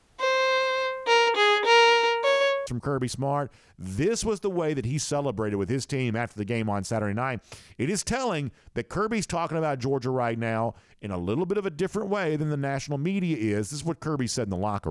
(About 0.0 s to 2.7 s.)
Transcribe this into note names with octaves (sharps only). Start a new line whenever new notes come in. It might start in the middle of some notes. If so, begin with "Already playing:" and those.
C5
A#4
G#4
A#4
C#5